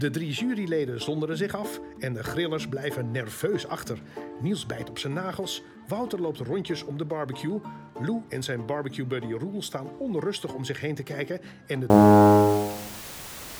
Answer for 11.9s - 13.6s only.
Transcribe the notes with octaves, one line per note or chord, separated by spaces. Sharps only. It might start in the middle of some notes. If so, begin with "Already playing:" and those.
Already playing: G#2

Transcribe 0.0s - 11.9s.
De drie juryleden zonderen zich af en de grillers blijven nerveus achter. Niels bijt op zijn nagels, Wouter loopt rondjes om de barbecue. Lou en zijn barbecue buddy Roel staan onrustig om zich heen te kijken en de